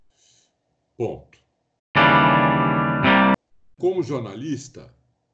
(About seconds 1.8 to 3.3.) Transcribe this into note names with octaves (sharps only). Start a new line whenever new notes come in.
D#2 C#3 E3 G3 D4
C2 C3 E3 G3 A#3